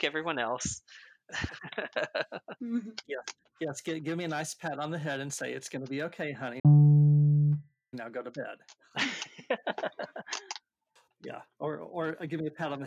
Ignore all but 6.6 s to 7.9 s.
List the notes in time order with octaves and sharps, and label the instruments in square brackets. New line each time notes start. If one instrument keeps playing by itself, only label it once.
[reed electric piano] D3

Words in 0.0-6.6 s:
everyone else. Mm-hmm. yes yes give, give me a nice pat on the head and say it's going to be okay honey